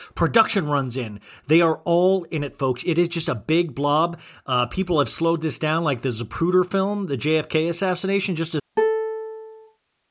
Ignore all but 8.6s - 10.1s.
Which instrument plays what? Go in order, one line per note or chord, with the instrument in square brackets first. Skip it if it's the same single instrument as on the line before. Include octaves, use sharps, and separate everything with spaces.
[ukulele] A4